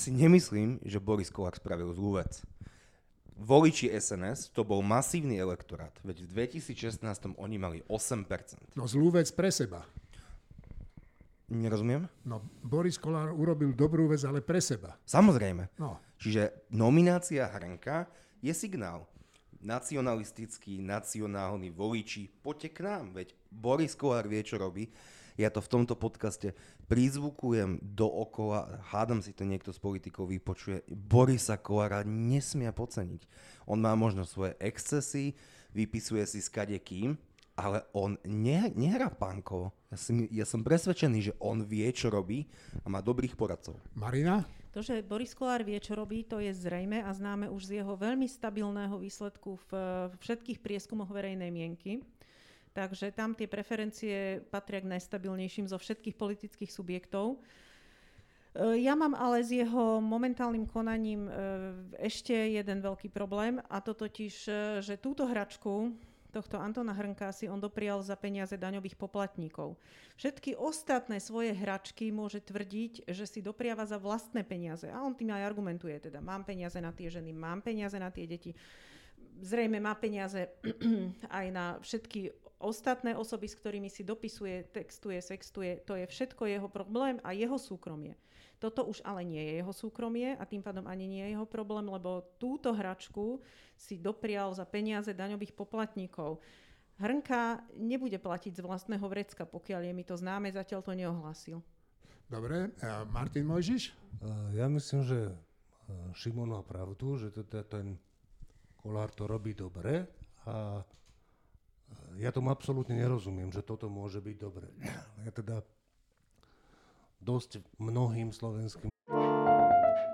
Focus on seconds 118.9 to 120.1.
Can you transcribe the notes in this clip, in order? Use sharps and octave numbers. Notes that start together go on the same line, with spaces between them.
D3 A3 D4 F4 A#4
F5
F5
F5
E5